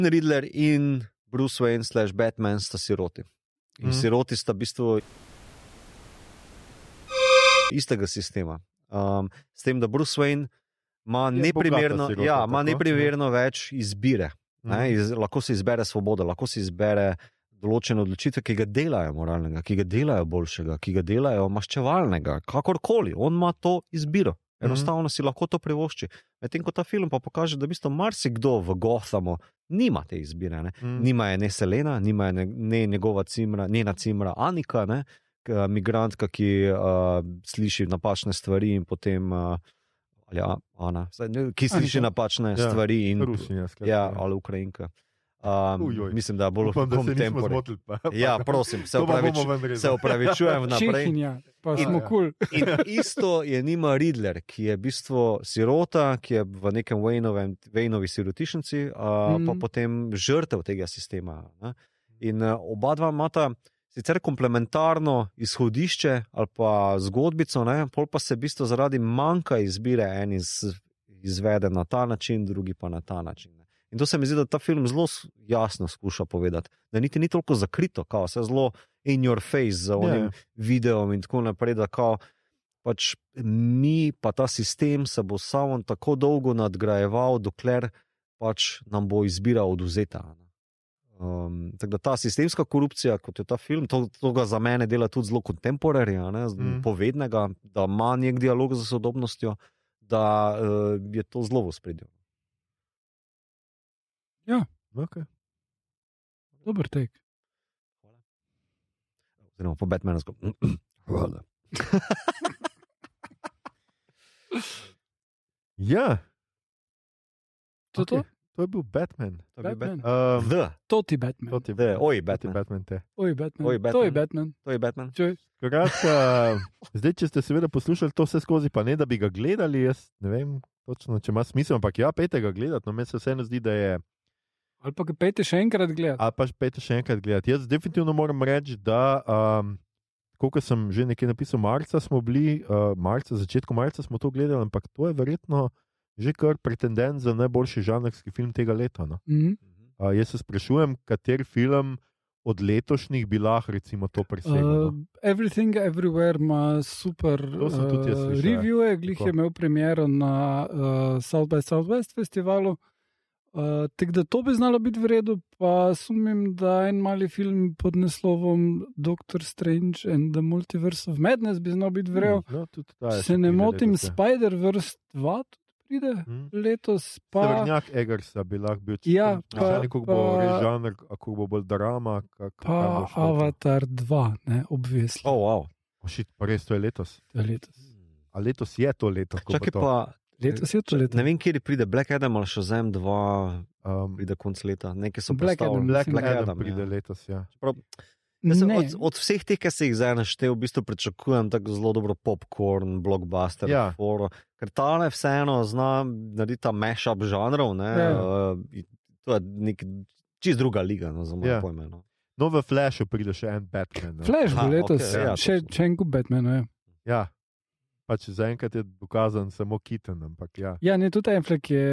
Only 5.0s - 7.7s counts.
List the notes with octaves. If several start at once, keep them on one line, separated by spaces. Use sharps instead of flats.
C5 D6 D#6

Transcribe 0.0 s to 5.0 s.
Riddler in Bruce Wayne slash Batman sta siroti. In Mhm. mm. siroti sta v bistvu